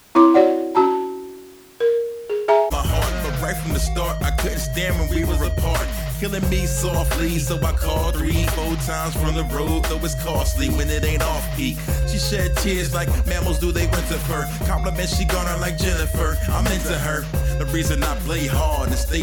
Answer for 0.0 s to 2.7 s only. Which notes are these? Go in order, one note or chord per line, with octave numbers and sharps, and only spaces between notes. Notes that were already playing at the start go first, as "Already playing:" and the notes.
C4 E4 C#5 C6 D6
F#4 C#5 D5 F#5
C#4 F#4 A5 A#5
A#4
G#4
G#4 E5 G#5 A#5